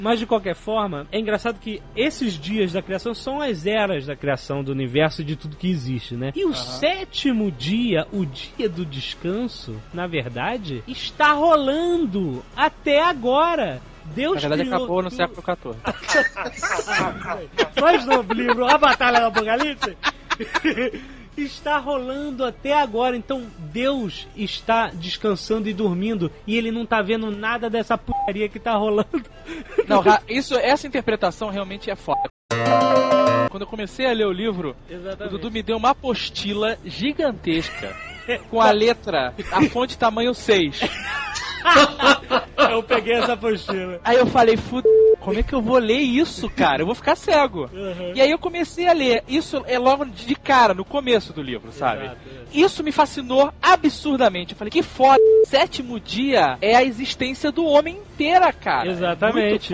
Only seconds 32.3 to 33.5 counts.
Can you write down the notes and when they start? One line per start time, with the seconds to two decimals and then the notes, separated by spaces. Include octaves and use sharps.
32.51 A#2
32.66 C4
32.71 D5 F5
32.81 C4
32.91 C4 C5 D#5
33.11 C4 D5
33.19 D#5
33.27 A#2 D5